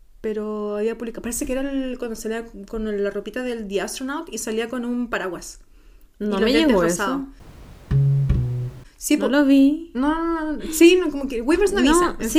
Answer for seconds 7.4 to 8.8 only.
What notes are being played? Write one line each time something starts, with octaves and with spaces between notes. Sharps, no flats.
C#3
C#3
B2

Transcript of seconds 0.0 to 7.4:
pero había publicado... Parece que era el- cuando salía con la ropita del The Astronaut y salía con un paraguas. Y No los me llegó eso.